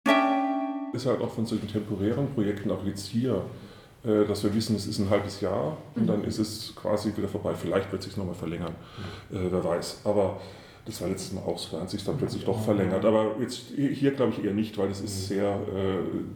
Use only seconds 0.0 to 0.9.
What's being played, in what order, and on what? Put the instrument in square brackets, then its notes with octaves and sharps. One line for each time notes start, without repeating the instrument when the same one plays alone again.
[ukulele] C#4 D4 E5 G5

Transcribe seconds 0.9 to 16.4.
ist halt auch von solchen temporären Projekten, auch jetzt hier, äh, dass wir wissen, es ist ein halbes Jahr und dann ist es quasi wieder vorbei. Vielleicht wird es sich nochmal verlängern, äh, wer weiß. Aber das war letztes Mal auch so, da hat sich dann plötzlich doch verlängert. Aber jetzt hier glaube ich eher nicht, weil das ist sehr, äh,